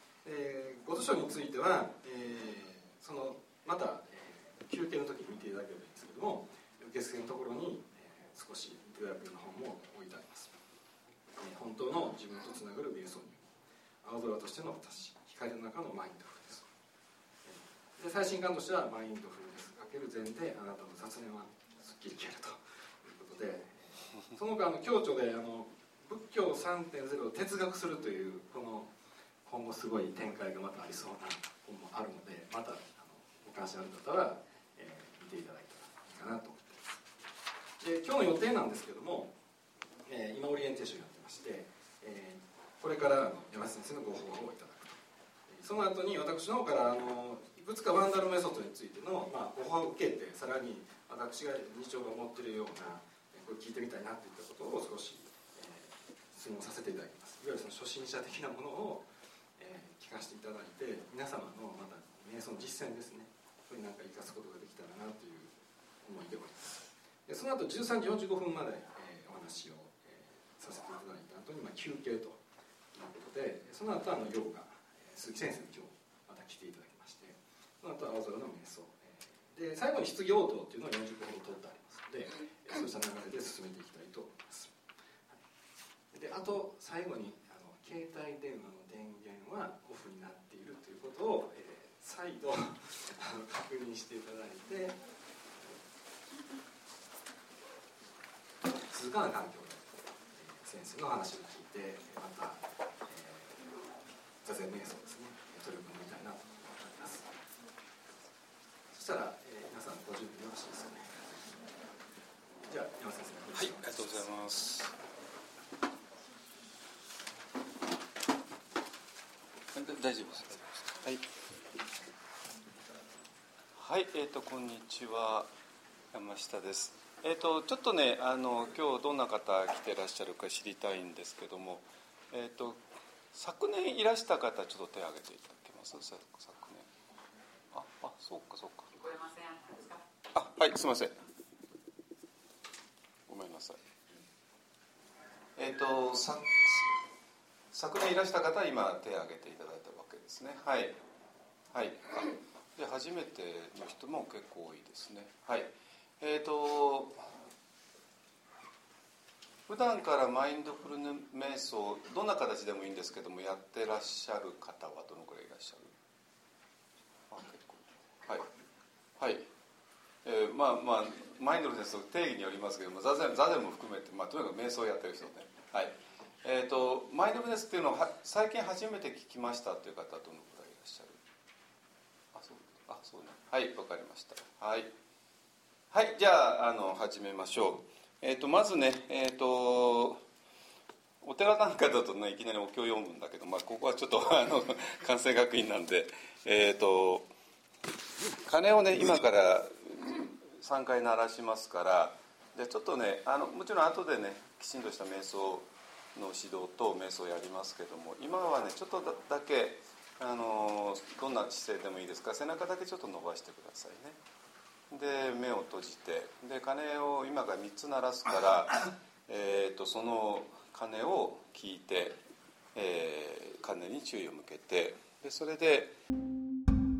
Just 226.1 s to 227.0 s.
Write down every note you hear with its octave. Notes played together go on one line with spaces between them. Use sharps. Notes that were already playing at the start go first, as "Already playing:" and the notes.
Already playing: C4
C4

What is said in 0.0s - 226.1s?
えー、ご図書については、えー、そのまた、えー、休憩の時に見ていただければいいんですけども受付のところに、えー、少し予約の本も置いてあります、えー、本当の自分とつながる瞑想に青空としての私光の中のマインドフルです。で最新刊としてはマインドフルネスかける禅であなたの雑念はすっきり消えるということでその他の共著であの 仏教3.0を哲学するというこの 今後すごい展開がまたありそうな本もあるのでまたあのご関心ある方は、えー、見ていただいたらいいかなと思ってます。で今日の予定なんですけども、えー、今オリエンテーションやってまして、えー、これから山下先生のご報告をいただその後に私の方からあのいくつかワンダルメソッドについての、まあ、オファーを受けてさらに私が日常が持ってるようなこれ聞いてみたいなといったことを少し、えー、質問させていただきます。いわゆるその初心者的なものを、えー、聞かせていただいて皆様のまた瞑想の実践ですね。それに何か生かすことができたらなという思いでおります。でその後13時45分まで、えー、お話を、えー、させていただいた後に、まあ、休憩ということでその後あのヨガ鈴木先生に今日また来ていただきましてその後青空の瞑想 で最後に質疑応答っていうのは40分ほど取ってありますので そうした流れで進めていきたいと思います、であと最後にあの携帯電話の電源はオフになっているということを、えー、再度確認していただいて静かな環境で先生の話を聞いてまた座禅瞑想ですね取り組みたいなと思います。そしたら、えー、皆さんご準備よろしいですかね。じゃあ山先生はいありがとうございます。大丈夫ですはい。はい、えっ、ー、とこんにちは。山下です。えっ、ー、とちょっとねあの今日どんな方来てらっしゃるか知りたいんですけども、えっ、ー、と昨年いらした方ちょっと手を挙げていただけます？昨年。ああそうかそうか。あはいすみません。ごめんなさい。えっ、ー、とさ昨年いらした方は今手を挙げていただいたわけですね。はい。はい。で初めての人も結構多いですね。はい。えっ、ー、と普段からマインドフルネ瞑想どんな形でもいいんですけどもやってらっしゃる方はどのくらいいらっしゃる？あ結構はい。はい。えー、まあまあマインドフルネスの定義によりますけども座禅座禅も含めて、まあ、とにかく瞑想をやってる人ね。はい。えーと、マインドフルネスっていうのは最近初めて聞きましたという方はどのくらいいらっしゃる？あそう。あそうね。はいわかりました。はい。はいじゃああの始めましょう。えーと、まずね、えーと、お寺なんかだとねいきなりお経を読むんだけど、まあ、ここはちょっと あの関西学院なんで、えーと、鐘をね今から 3回鳴らしますから でちょっとねあのもちろん後でねきちんとした瞑想の指導と瞑想をやりますけども今はねちょっとだけあのどんな姿勢でもいいですか背中だけちょっと伸ばしてくださいね。で目を閉じてで鐘を今から3つ鳴らすから、えーと、その鐘を聞いて、えー、鐘に注意を向けてでそれで